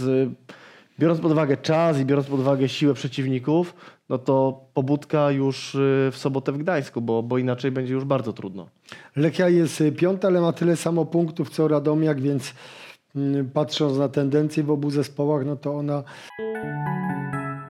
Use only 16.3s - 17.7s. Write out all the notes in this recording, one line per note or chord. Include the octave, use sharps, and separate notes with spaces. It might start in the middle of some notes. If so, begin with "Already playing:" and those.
Already playing: G#5 B5
A3
F#5 A5
D3
F#3 G#5 B5
G#5
C#3 F#5 A5
C#3 E5 G#5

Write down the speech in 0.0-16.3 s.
E, biorąc pod uwagę czas i biorąc pod uwagę siłę przeciwników, no to pobudka już y, w sobotę w Gdańsku, bo, bo inaczej będzie już bardzo trudno. Lechia jest y, piąta, ale ma tyle samo punktów co Radomiak, więc mm, patrząc na tendencje w obu zespołach, no to ona